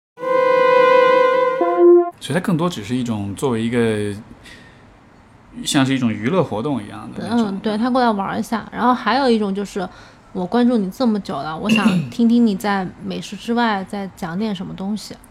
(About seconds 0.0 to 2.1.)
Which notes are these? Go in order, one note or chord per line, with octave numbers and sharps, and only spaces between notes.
B4 C5
F4